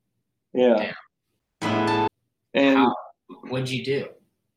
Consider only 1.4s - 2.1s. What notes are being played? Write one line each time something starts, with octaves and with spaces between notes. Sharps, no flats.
A2 G#3 B3 E4 B5
A5